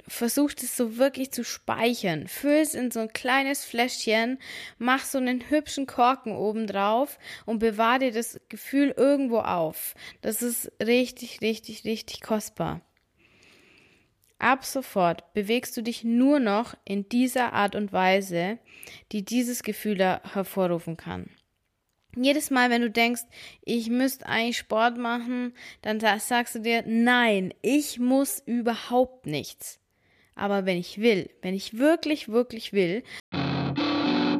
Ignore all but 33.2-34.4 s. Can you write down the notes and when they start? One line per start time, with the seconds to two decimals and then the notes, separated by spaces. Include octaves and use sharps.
33.34 F2 C#3
33.77 D4 E4 C5
34.04 F#3 B3 D4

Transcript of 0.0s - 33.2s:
Versuch es so wirklich zu speichern. Füll es in so ein kleines Fläschchen, mach so einen hübschen Korken oben drauf und bewahr dir das Gefühl irgendwo auf. Das ist richtig, richtig, richtig kostbar. Ab sofort bewegst du dich nur noch in dieser Art und Weise, die dieses Gefühl hervorrufen kann. Jedes Mal, wenn du denkst, ich müsste eigentlich Sport machen, dann sagst du dir, nein, ich muss überhaupt nichts. Aber wenn ich will, wenn ich wirklich, wirklich will,